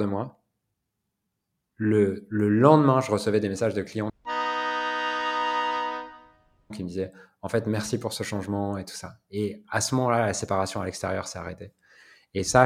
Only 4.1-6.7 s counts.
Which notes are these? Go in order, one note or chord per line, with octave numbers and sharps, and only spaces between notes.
B3 D#4 A#5